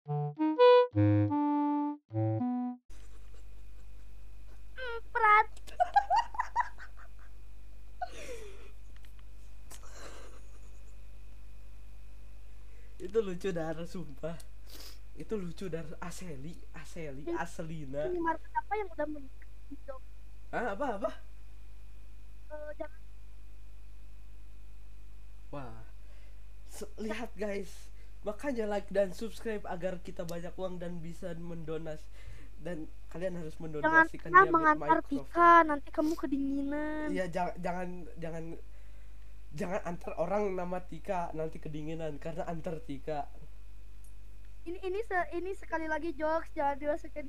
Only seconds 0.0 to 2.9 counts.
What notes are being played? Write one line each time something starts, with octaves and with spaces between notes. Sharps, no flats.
D3
D#4
B4
G#2
D4
A2
B3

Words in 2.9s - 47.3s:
empat itu lucu dar sumpah. Itu lucu dar. Aseli aseli aselina. Ini market apa yang udah menikah ah apa apa? Eh, jangan. Wah. Lihat guys. Makanya like dan subscribe agar kita banyak uang dan bisa mendonas dan kalian harus jangan mendonasikan pernah dia mengantar. Tika nanti kamu kedinginan Iya jangan jangan jangan jangan antar orang nama Tika nanti kedinginan karena antar Tika. ini ini se- ini sekali lagi jokes jangan dimasukin